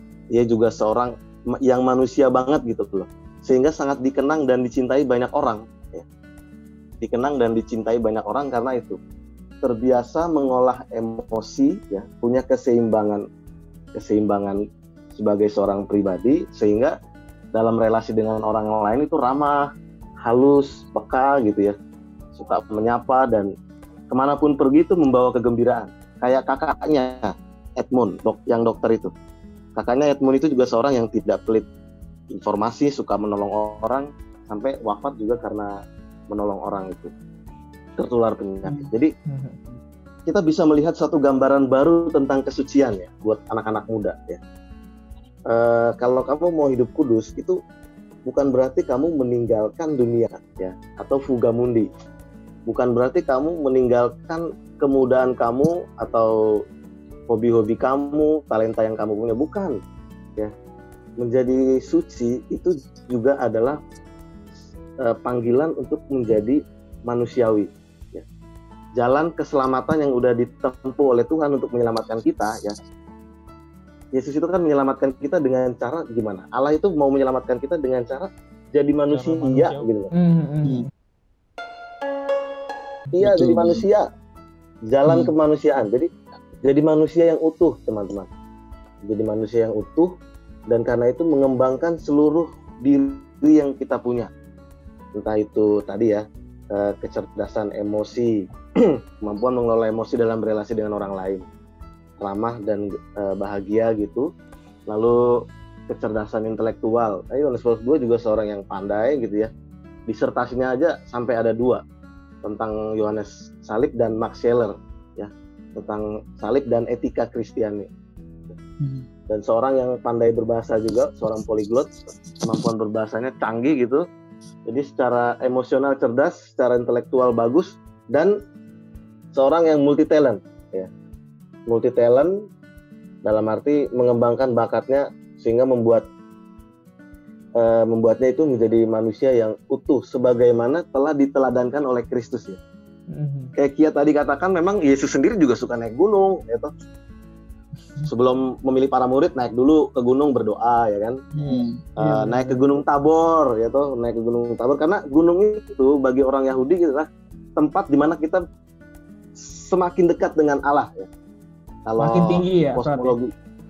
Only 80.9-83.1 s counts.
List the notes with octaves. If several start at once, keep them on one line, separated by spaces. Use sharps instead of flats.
F5
C#4
C#5
G#5